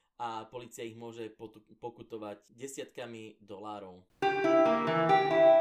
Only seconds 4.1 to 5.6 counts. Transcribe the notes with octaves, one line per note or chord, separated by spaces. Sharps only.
G4
E4
A#3
E3
G4
E4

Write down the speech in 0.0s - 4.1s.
a policia ich môže pokutovať desiatkami dolárov.